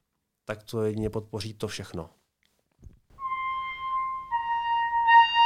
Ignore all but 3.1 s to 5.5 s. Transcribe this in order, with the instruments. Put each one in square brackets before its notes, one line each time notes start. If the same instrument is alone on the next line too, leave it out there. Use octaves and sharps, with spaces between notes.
[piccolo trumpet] C6
A#5
A#5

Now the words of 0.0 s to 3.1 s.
tak to jedině podpoří to všechno.